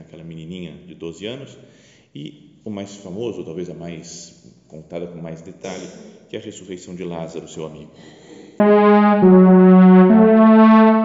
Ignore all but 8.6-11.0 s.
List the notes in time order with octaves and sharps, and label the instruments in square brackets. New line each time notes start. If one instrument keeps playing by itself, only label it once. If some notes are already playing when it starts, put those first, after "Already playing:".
Already playing: [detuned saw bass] G#3
F#3
A3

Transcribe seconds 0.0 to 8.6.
aquela menininha de 12 anos, e o mais famoso, talvez a mais contada com mais detalhe, que é a ressurreição de Lázaro, seu amigo.